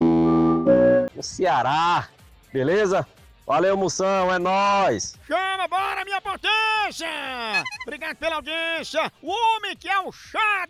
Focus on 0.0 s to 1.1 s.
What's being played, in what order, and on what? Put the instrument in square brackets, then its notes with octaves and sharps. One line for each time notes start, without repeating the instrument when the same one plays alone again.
[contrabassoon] E2
[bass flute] G4
[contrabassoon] B1 [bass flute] C#5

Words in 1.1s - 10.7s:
no Ceará. Beleza? Valeu, Moção, é nóis. Chama, bora, minha potência! Obrigado pela audiência. O homem que é o chá